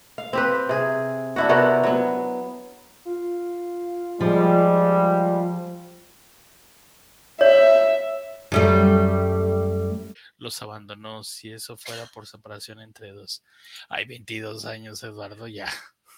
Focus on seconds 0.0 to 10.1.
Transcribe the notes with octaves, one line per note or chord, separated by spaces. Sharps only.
F5
C4 G4 B4
C3 G#4
D4 E4 F#4
C3 B3 F#4 A#4
F#3 B3
F4
F3 G3 G#3
C#5 E5
F#2 G3 A3